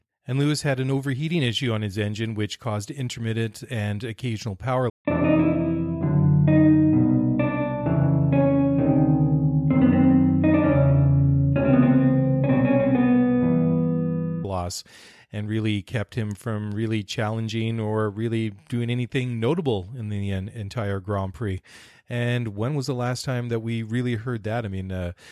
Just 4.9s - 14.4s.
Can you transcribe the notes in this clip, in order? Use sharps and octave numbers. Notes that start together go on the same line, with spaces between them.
F2 C3 E3 D4
D#4
E4
F#2 D3
D#4
C2 B2
D4
F2 C#3 E3
C#4
D2 C3 D#3
F#2 D#3 C4
B3
C4
D#4
D4
E2 C#3 E3 C#4
C#2 C3 E3 C#4
C4
B3
C4
C#4
C2 B2 C4
C#4
C4
B3
G2 E3